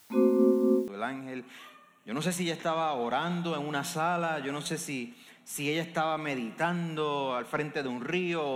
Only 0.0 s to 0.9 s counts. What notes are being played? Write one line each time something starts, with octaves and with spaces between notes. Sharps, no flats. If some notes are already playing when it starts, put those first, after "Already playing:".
A3 A#3 C4 F#4 C5 D6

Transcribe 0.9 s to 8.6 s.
del ángel. Yo no sé si ella estaba orando en una sala, yo no sé si si ella estaba meditando al frente de un río